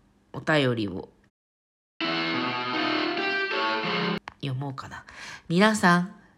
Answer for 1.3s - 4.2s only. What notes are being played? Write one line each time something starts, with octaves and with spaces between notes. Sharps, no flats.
B3 E4
B2
D#4 F4
G4
A4 C#5
F3 G#3